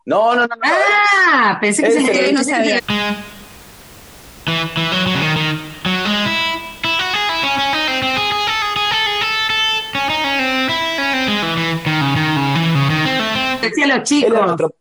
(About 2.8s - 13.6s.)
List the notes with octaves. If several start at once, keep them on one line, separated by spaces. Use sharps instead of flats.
G#3
E3
E3
F#3
F#3
C#3
D#3
D#3
F#3
G#3
E4
E4
F#4
G#4
E4
C#4
C#4
D#4
C4
C4
G#4
G#4
A4
G#4
G#4
A4
G#4
A4
A4
C#4
D#4
C#4
C4
E4
C#4
C4
G#3
E3
E3
D#3
C#3
D#3
C#3
E3
C#3
D#3
C4
A3
C4